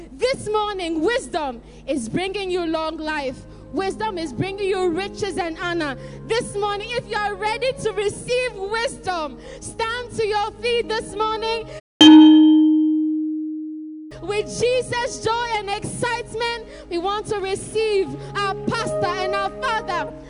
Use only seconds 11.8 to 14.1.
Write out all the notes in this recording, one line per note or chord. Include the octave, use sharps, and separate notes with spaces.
D#4 G7